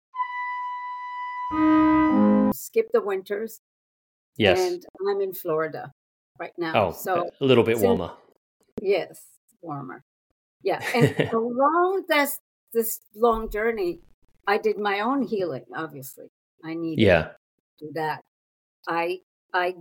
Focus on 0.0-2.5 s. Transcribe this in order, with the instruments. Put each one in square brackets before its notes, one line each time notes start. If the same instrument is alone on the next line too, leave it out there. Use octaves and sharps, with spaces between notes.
[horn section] B5
[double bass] D#4
G#3 C4